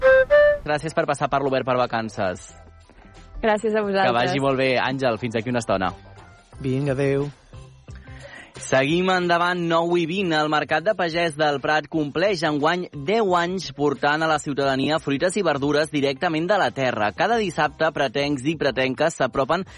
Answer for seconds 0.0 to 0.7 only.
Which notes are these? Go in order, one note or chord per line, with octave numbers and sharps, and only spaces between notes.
C5
D5